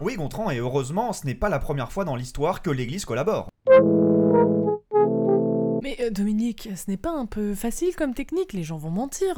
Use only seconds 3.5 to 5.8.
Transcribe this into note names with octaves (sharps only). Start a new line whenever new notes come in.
A2 E3 G#3 C5
A#4
G#4
C3 E3 A3 G#4
G4